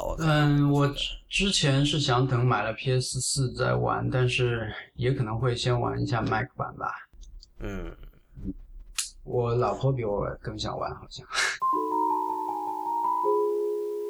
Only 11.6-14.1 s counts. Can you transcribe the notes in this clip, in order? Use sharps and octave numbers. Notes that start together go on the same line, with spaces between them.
C6
D#4 F#4 A4 B5
A#5
A5
A5
G#5
A5
A#5
B5
F4 G#4 C5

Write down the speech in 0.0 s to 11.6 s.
我嗯，我 之前是想等买了 PS 四再玩，但是也可能会先玩一下 Mac 版吧。嗯，我老婆比我更想玩，好像。